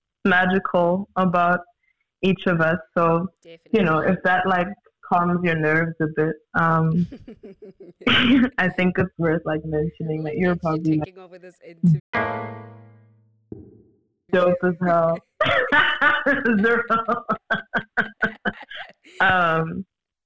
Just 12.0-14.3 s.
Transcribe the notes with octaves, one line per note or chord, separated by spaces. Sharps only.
A2 G#3 A#3 B4